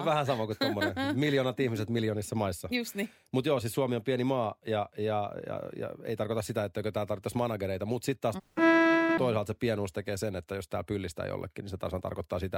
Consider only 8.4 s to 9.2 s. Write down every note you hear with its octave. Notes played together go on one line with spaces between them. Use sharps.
E4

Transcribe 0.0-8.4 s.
on vähän sama kuin tuommoinen miljoonat ihmiset miljoonissa maissa. Just niin. Mutta joo, siis Suomi on pieni maa ja, ja, ja, ja ei tarkoita sitä, että tämä tarkoittaisi managereita. Mutta sitten taas mm.